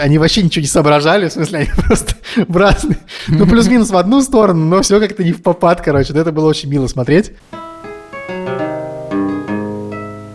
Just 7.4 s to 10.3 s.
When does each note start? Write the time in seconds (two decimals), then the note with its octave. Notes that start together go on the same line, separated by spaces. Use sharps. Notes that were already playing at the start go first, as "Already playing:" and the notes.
7.53 E4
7.84 G#4
8.13 C#5
8.29 F#3
8.46 C3
8.59 D#3
9.11 G2
9.28 G#4
9.48 G#2
9.92 E5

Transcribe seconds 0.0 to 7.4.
Они вообще ничего не соображали, в смысле, они просто в разные... Ну, плюс-минус в одну сторону, но все как-то не в попад, короче. Это было очень мило смотреть.